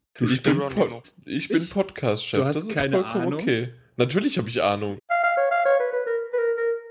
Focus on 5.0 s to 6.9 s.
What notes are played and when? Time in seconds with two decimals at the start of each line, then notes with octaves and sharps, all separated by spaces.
5.10 F5
5.23 F5
5.37 C#5
5.51 F5
5.65 C#5
5.79 B4
5.93 B4
6.07 A#4
6.33 B4
6.38 A#4
6.57 A#4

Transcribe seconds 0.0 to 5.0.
Du ich bin. Pod ich bin? Podcast-Chef. Du hast das ist keine Ahnung? okay. Natürlich habe ich Ahnung.